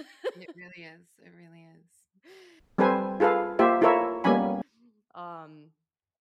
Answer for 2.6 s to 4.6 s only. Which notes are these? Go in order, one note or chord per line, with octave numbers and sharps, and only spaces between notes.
G3 C4 A4 B4 C5 G#5
F4 G#4 A4 B4 F5
A#3 F4 G4 C5 E5
E4 F4 A4 A#4 C#5 E5
G3 A#3 B3 C#4 G#5 B5